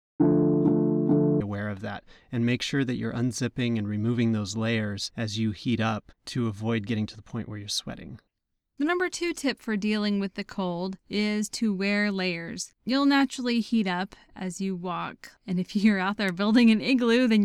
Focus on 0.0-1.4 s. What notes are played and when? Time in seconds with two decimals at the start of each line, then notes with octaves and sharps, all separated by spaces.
0.20 D3 F3 A3
0.64 D3 F3 A3
1.09 D3 F3 A3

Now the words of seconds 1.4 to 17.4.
aware of that and make sure that you're unzipping and removing those layers as you heat up to avoid getting to the point where you're sweating. The number two tip for dealing with the cold is to wear layers. You'll naturally heat up as you walk. And if you're out there building an igloo, then